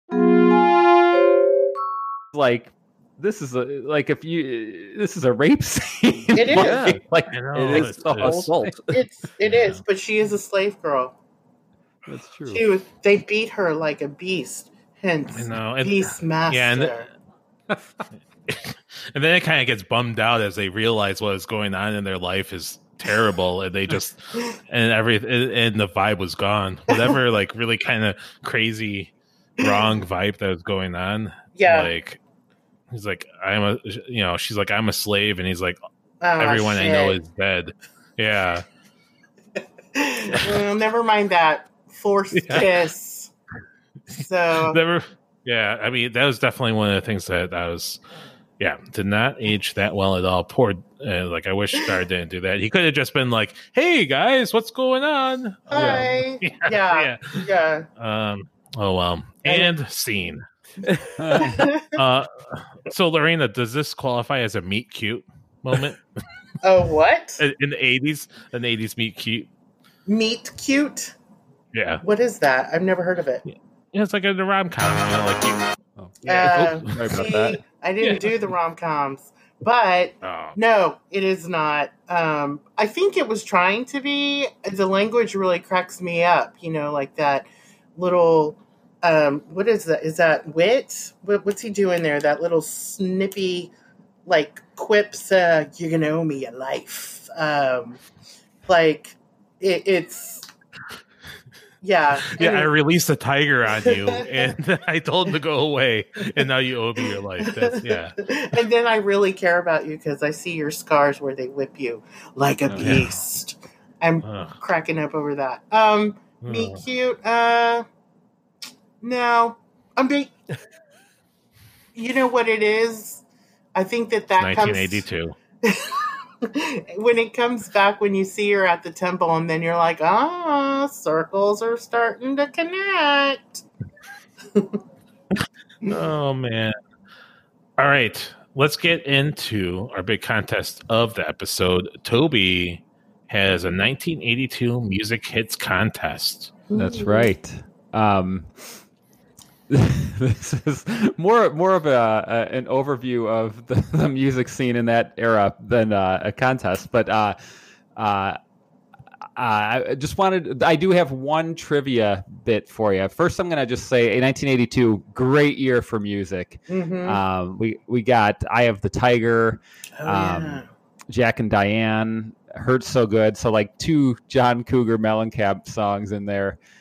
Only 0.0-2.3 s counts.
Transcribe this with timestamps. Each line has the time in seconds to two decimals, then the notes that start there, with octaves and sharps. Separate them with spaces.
0.11 F#3 B3 F4 G#4
0.51 G#5
1.13 G4 C5 C#5
1.75 C#6 E6